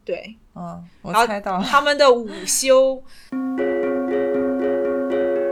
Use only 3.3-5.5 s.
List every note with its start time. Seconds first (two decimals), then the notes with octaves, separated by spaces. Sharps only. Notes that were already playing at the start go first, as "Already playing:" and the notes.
3.32 C4
3.58 F4 G#4 C#5
3.83 C4
4.08 F4 G#4 C#5
4.34 C4
4.59 F4 G#4 C#5
4.85 C4
5.10 F4 G#4 C#5
5.36 G4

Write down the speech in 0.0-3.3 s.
对，嗯，我猜到了。他们的午休